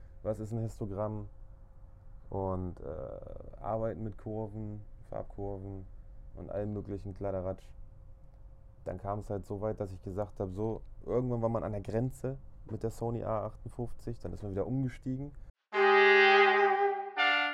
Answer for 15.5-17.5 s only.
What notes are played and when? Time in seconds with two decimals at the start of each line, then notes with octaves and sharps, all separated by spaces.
15.74 G#3 G4
17.16 D4 F5 F#5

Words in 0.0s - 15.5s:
Was ist ein Histogramm? und äh, arbeiten mit Kurven, Farbkurven und allem möglichen Kladderadatsch. Dann kam es halt so weit, dass ich gesagt habe, so, irgendwann war man an der Grenze mit der Sony A58, dann ist man wieder umgestiegen,